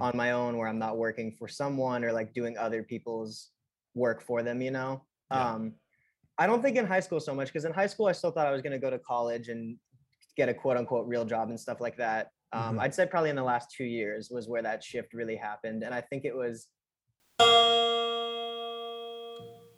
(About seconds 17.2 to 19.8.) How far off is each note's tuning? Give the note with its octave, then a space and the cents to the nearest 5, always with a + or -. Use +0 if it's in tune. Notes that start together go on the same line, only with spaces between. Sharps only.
A#3 +0 F5 -10